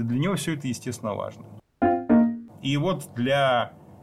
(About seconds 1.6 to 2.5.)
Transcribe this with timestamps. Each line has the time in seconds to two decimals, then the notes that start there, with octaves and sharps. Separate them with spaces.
1.82 C4 F4
2.09 A#3 D#4